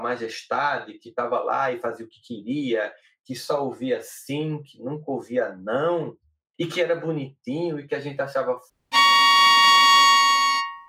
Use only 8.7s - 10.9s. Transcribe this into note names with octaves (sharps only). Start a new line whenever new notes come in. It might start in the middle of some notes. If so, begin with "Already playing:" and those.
A#5 C#6